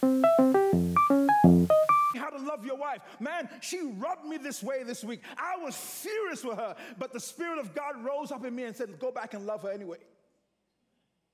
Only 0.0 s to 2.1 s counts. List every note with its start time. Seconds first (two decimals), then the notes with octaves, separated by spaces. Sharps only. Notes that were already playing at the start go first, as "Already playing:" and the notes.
0.03 C4
0.24 E5
0.39 C4
0.54 G4
0.73 F2
0.97 D6
1.10 C#4
1.29 G#5
1.44 F2
1.70 D#5
1.89 D6